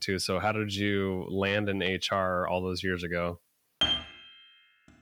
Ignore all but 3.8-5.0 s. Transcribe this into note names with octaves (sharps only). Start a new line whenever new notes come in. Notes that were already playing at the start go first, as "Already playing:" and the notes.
G7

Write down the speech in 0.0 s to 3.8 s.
too. So, how did you land in HR all those years ago?